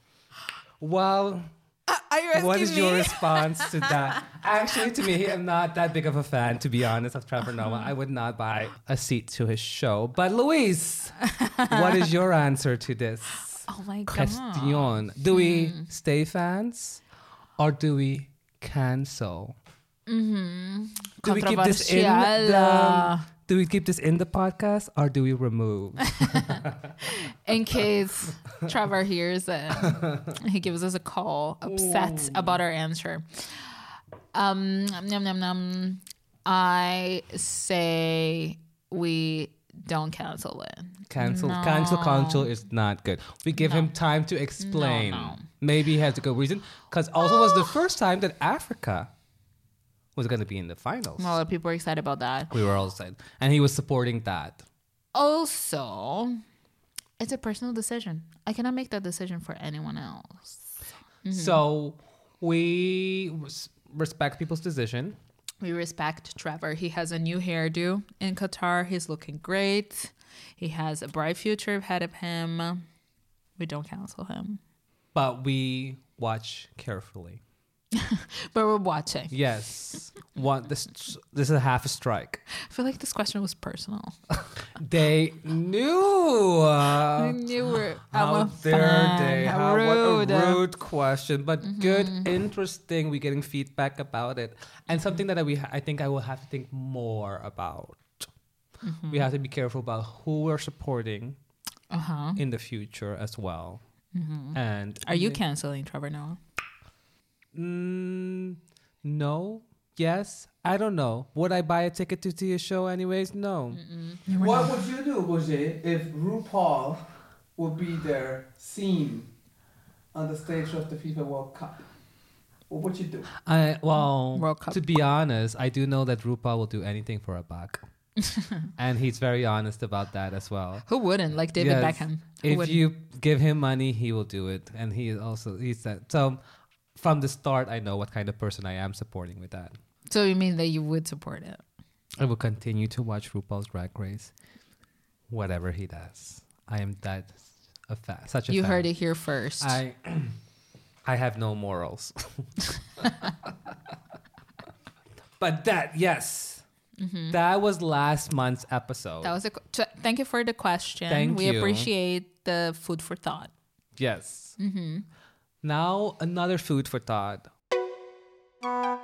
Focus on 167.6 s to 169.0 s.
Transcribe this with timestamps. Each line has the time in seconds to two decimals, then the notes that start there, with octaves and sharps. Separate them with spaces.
167.71 F#4 B4
168.63 B3 C#6
168.83 G5